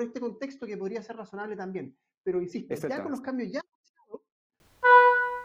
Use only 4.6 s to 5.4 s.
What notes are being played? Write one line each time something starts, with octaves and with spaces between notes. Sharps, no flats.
B4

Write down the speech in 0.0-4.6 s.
este contexto que podría ser razonable también. Pero insisto, ya con los cambios ya anunciados,